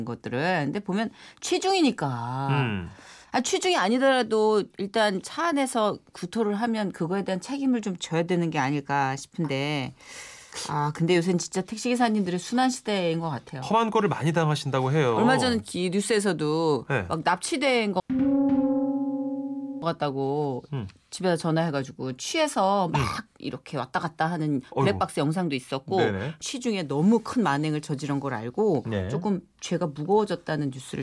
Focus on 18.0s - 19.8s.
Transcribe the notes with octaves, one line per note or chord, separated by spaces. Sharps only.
C4
C#4
C4